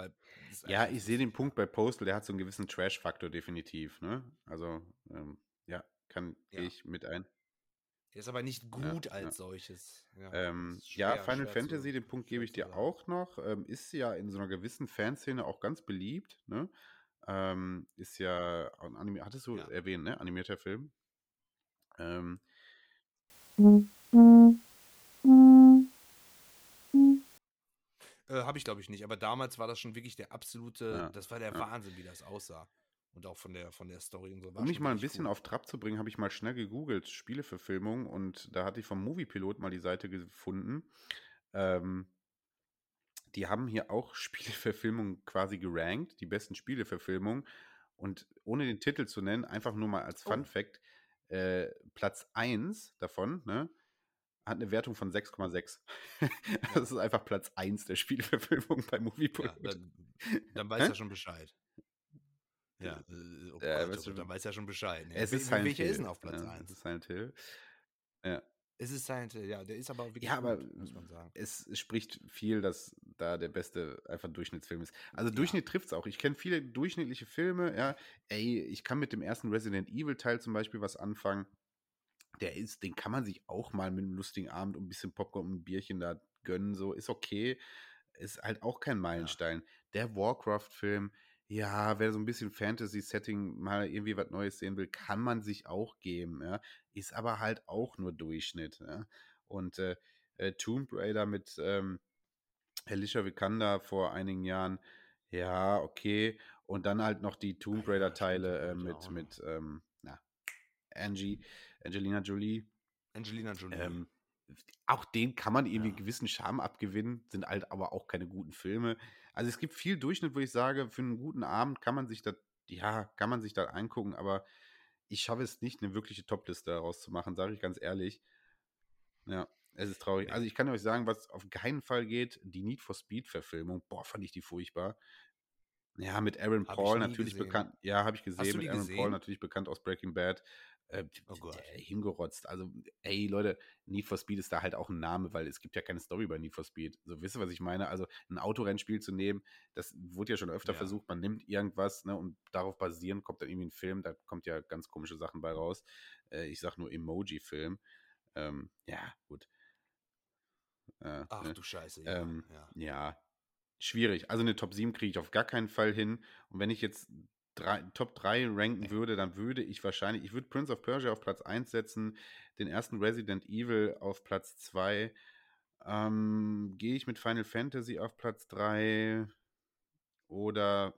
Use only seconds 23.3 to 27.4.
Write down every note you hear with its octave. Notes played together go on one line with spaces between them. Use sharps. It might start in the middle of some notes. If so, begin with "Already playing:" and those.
G#3
A#3
C4
C#4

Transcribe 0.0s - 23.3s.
weil. Ja, ich sehe den Punkt bei Postal, der hat so einen gewissen Trash-Faktor definitiv, ne? Also, ähm, ja, kann ja. ich mit ein. Der ist aber nicht gut ja, als ja. solches. Ja, ähm, schwer, Final Fantasy, zu, den Punkt gebe ich dir auch noch. Ähm, ist ja in so einer gewissen Fanszene auch ganz beliebt. Ne? Ähm, ist ja, Anime, hattest du erwähnt, ne? Animierter Film. Ähm,